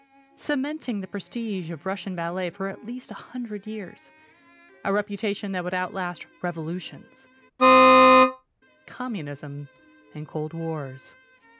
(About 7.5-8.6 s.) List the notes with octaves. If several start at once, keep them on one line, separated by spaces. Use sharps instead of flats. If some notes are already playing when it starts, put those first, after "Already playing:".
C4 D#6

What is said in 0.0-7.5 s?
cementing the prestige of Russian ballet for at least a hundred years, a reputation that would outlast revolutions,